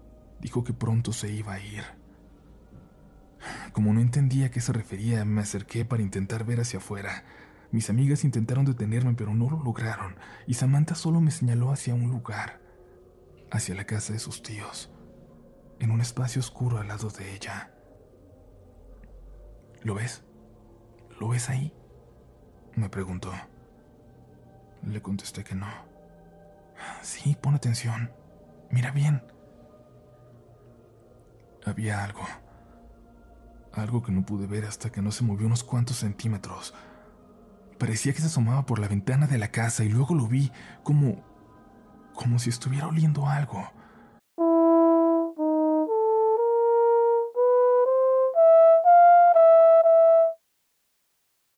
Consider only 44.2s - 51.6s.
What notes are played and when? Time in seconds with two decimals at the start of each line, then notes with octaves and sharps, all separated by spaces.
44.40 E4
45.39 D#4
45.89 A4
46.38 A#4
47.37 B4
47.86 C5
48.36 E5
48.85 F5
49.35 E5
49.84 E5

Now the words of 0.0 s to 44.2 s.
Dijo que pronto se iba a ir. Como no entendía a qué se refería, me acerqué para intentar ver hacia afuera. Mis amigas intentaron detenerme, pero no lo lograron, y Samantha solo me señaló hacia un lugar, hacia la casa de sus tíos, en un espacio oscuro al lado de ella. ¿Lo ves? ¿Lo ves ahí? Me preguntó. Le contesté que no. Sí, pon atención. Mira bien. Había algo. Algo que no pude ver hasta que no se movió unos cuantos centímetros. Parecía que se asomaba por la ventana de la casa y luego lo vi como... como si estuviera oliendo algo.